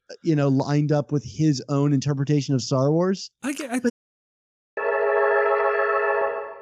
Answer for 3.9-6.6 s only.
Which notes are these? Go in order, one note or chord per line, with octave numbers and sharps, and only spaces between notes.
G#4 A#4 C#5 E5 A5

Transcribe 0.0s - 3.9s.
you know lined up with his own interpretation of star wars I get, I, But-